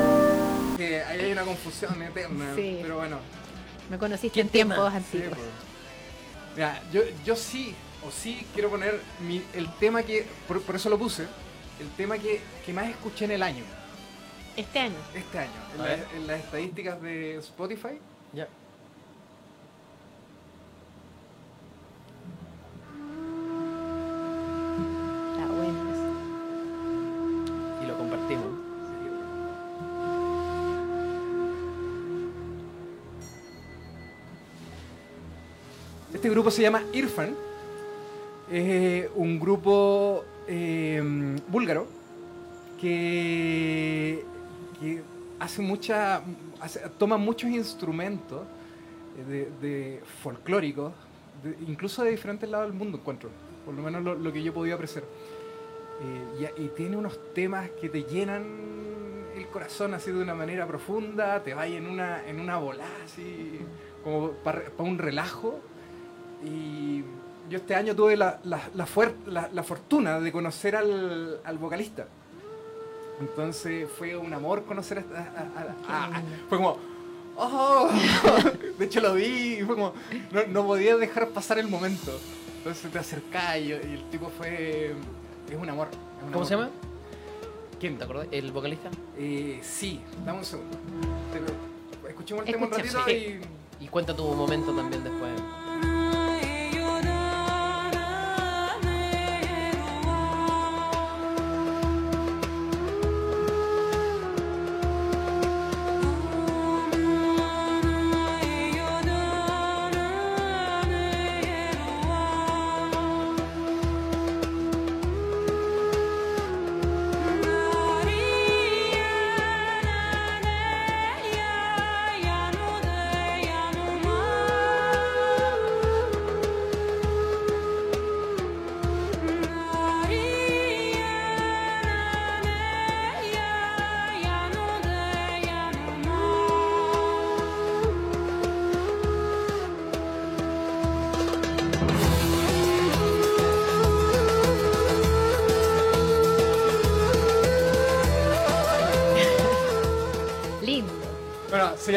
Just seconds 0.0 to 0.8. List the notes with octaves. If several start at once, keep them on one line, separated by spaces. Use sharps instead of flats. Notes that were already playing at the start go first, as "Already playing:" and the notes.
Already playing: C3 D#3 G3 A#3 D5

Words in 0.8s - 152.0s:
que ahí hay una confusión eterna, Sí. pero bueno. Me conociste ¿Qué en tiempos Sí, antiguos. pues. Mira, yo, yo sí, o sí quiero poner mi- el tema que, por, por eso lo puse, el tema que, que más escuché en el año, Este año. este año, en, la- las estadísticas de Spotify. Ya. Y lo compartimos. Este grupo se llama Irfan. Es eh, un grupo eh, búlgaro que, hace mucha. toma muchos instrumentos de, folclóricos, incluso de diferentes lados del mundo, encuentro. Por lo menos lo, que yo podido apreciar. Eh, y, tiene unos temas que te llenan el corazón así de una manera profunda, te va en una, en una bola así, como para un relajo. Y yo este año tuve la, la, la fuer- la- fortuna de conocer al, al vocalista. Entonces fue un amor conocer a, a- a- a- a- fue como ¡Oh! de hecho lo vi y fue como no, no podía dejar pasar el momento. Entonces te acercás y, y el tipo fue es un amor. es un ¿Cómo amor. se llama? ¿Quién? ¿Te acordás? ¿El vocalista? Eh, sí, dame un segundo. Escuchemos el tema un ratito y Y cuenta tu momento también después. Se